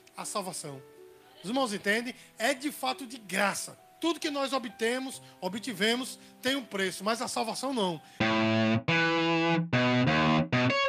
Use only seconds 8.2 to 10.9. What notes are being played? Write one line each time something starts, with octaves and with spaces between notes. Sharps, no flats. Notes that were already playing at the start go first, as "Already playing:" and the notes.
A2
E3
B2
D#2
B2
C#5